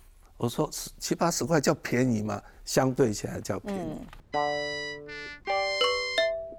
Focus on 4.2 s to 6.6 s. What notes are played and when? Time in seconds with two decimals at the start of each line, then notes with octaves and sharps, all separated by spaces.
4.34 D3 B5
5.08 D4
5.47 G4 D5 C6
5.81 B4 C#6
6.18 E5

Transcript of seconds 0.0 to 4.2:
我说七八十块叫便宜吗？相对起来叫便宜。